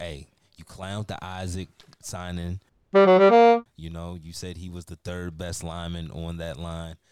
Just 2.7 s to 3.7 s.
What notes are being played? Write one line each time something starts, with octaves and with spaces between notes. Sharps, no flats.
G3
F#3
G3
A#3